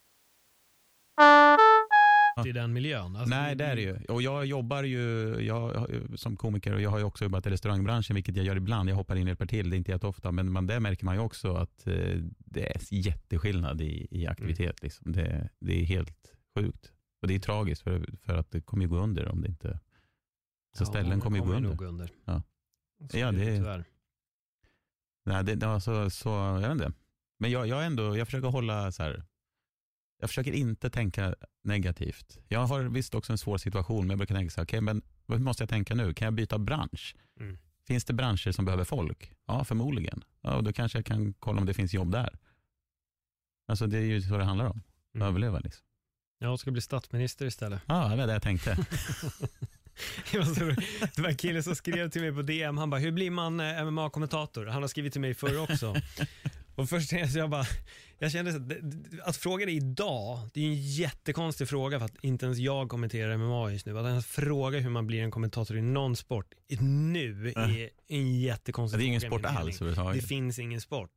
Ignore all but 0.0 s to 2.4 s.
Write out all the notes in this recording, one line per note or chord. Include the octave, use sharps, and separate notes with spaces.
D4
A4
G#5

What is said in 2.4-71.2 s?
inte i den miljön. Alltså, Nej, det är det ju. Och jag jobbar ju jag, som komiker och jag har ju också jobbat i restaurangbranschen, vilket jag gör ibland. Jag hoppar in och hjälper till, det är inte jätteofta, men man, där märker man ju också att eh, det är jätteskillnad i, i aktivitet. Liksom. Det, det är helt sjukt. Och det är tragiskt, för, för att det kommer ju gå under om det inte... Så ställen många kommer ju gå under. under. Ja. Så Ja, är det är-. Nej, det, det var så, så, jag vet inte. Men jag, jag ändå, jag försöker hålla så här, jag försöker inte tänka negativt. Jag har visst också en svår situation, men jag brukar tänka så här, okej, men hur måste jag tänka nu? Kan jag byta bransch? Mm. Finns det branscher som behöver folk? Ja, förmodligen. Ja, och då kanske jag kan kolla om det finns jobb där. Alltså det är ju så det handlar om, Mm. överleva liksom. Jag ska bli statsminister istället. Ja, det var det jag tänkte. Det var, så, det var en kille som skrev till mig på DM, han bara, hur blir man eh, MMA-kommentator? Han har skrivit till mig förr också. Och först tänkte jag, bara, jag kände så att, att fråga det idag, det är en jättekonstig fråga för att inte ens jag kommenterar MMA just nu. Att ens fråga hur man blir en kommentator i någon sport nu är en jättekonstig Det är ingen fråga sport alls mening. Det överhuvudtaget. finns ingen sport.